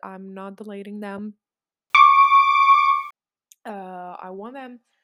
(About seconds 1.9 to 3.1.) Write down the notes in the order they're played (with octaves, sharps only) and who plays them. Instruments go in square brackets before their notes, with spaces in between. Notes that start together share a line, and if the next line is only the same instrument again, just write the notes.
[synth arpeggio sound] C#6 D6